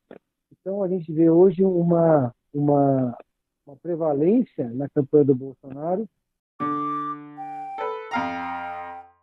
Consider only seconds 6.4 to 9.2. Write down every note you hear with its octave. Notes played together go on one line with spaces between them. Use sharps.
D3 D6
G5
A4 B4
F2 F5 G5 A#5